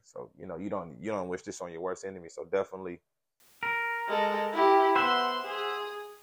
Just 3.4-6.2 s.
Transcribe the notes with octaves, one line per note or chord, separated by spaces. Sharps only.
A#4
G#3 A4
E4 G4
B3 C5 E5 F#5 C6
G#4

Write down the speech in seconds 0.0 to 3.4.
So you know, you don't you don't wish this on your worst enemy. So definitely,